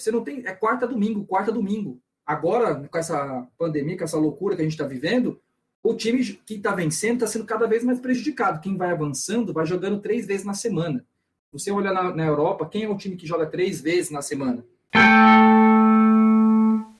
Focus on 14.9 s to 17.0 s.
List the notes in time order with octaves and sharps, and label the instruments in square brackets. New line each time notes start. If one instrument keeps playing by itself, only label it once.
[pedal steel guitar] A3 A4 G5